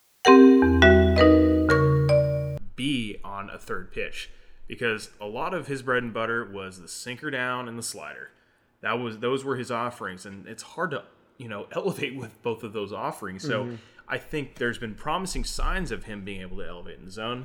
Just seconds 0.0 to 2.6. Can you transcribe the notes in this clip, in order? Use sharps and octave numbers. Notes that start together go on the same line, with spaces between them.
C4 G4 A#4 F#5
E2
G3 F#4 E5
D#4 A#4 B4 D#5
C#3 A#4 C#6
D5